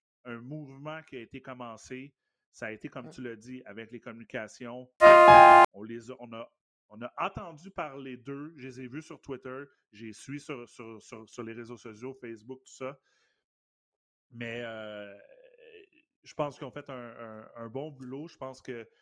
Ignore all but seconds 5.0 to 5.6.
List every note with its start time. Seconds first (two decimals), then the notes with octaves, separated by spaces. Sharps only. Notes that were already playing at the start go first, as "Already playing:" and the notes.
Already playing: F4 D#5
5.28 G#5
5.34 G5